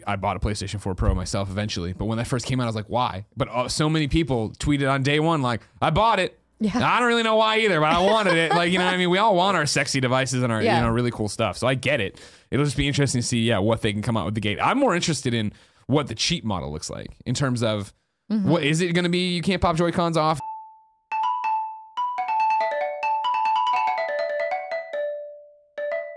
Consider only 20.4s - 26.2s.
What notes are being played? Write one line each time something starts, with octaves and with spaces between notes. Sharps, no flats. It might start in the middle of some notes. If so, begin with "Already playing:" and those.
Already playing: A5
A5
B5
A5
B5
F#5
A5
A5
A5
E5
D5
F#5
A5
B5
A5
A5
B5
B5
F#5
A5
F#5
E5
D5
E5
D5
E5
F#5
E5
D5
D5
E5